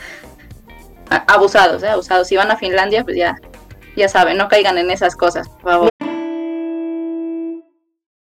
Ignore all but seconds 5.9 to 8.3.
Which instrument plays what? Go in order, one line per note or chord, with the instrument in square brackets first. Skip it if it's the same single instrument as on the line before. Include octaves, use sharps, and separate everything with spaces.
[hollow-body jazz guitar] D4 E4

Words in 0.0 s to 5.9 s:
Abusados, ¿eh? Abusados. Si van a Finlandia, pues ya, ya saben, no caigan en esas cosas, por favor.